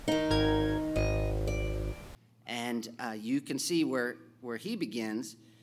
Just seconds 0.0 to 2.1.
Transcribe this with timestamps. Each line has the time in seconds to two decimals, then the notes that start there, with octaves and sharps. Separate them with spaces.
0.08 D#3 D#4
0.30 G#1 A#4 G#6
0.96 G#1 D#5
1.47 D5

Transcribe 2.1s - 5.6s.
And uh, you can see where, where he begins